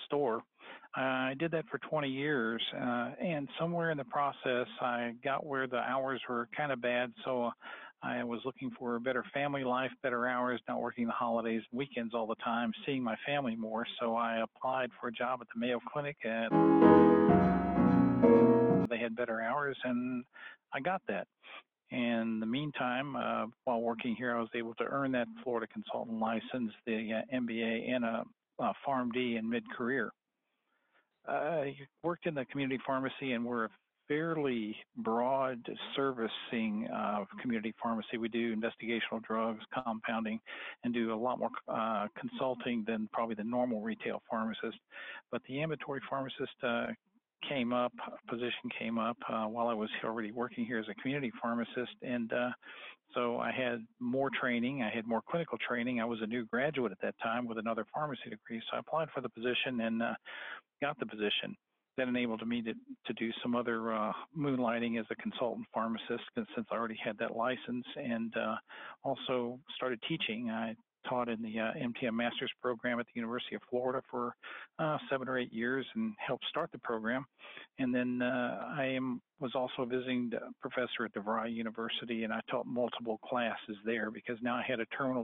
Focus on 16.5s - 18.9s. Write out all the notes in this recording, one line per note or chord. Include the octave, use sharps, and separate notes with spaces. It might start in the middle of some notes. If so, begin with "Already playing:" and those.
Already playing: E3 G#3 C#4
E3 G#3 B3 D#4
C#2 C#3 F#3
B2 F#3 C#4
B2 A#3 E4 A#4 C#5
C#3 F#3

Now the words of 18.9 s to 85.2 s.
they had better hours, and I got that. In the meantime, uh, while working here, I was able to earn that Florida consultant license, the uh, MBA, and a, a PharmD in mid-career. I worked in the community pharmacy, and we're a fairly broad servicing of community pharmacy. We do investigational drugs, compounding, and do a lot more uh, consulting than probably the normal retail pharmacist. But the ambulatory pharmacist uh, came up, position came up uh, while I was already working here as a community pharmacist, and uh, so I had more training. I had more clinical training. I was a new graduate at that time with another pharmacy degree, so I applied for the position and uh, got the position. That enabled me to to do some other uh, moonlighting as a consultant pharmacist, since I already had that license, and uh, also started teaching. I taught in the uh, MTM Master's program at the University of Florida for uh, seven or eight years and helped start the program. And then uh, I am, was also a visiting professor at DeVry University, and I taught multiple classes there because now I had a terminal